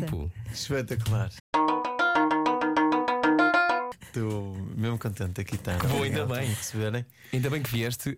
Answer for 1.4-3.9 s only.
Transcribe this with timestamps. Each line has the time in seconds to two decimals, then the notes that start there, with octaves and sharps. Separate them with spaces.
1.54 D#3
1.68 B3
1.85 B3
1.99 F4
2.15 D#3
2.31 D#3
2.46 B3
2.61 D#3
2.76 D#3
2.92 B3
3.08 B3
3.23 D#3
3.39 F4
3.54 F4
3.69 B3